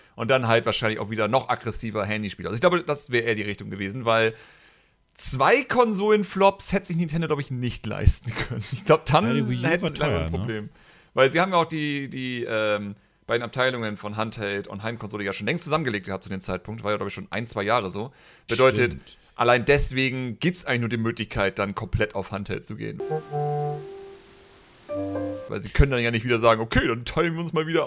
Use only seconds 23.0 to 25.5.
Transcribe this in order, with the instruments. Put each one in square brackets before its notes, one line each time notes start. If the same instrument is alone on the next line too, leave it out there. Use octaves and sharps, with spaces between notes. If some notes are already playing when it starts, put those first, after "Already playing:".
Already playing: [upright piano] F4 G4
[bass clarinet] D#3
D3
[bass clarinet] G2 [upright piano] D5
[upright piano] C5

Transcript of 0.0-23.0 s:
Und dann halt wahrscheinlich auch wieder noch aggressiver Handyspieler. Also ich glaube, das wäre eher die Richtung gewesen, weil zwei Konsolen-Flops hätte sich Nintendo, glaube ich, nicht leisten können. Ich glaube, dann ja, hätten sie ein ne? Problem. Ne? Weil sie haben ja auch die, die ähm, beiden Abteilungen von Handheld und Heimkonsole ja schon längst zusammengelegt gehabt zu dem Zeitpunkt. War ja, glaube ich, schon ein, zwei Jahre so. Bedeutet, Stimmt. allein deswegen gibt es eigentlich nur die Möglichkeit, dann komplett auf Handheld zu gehen.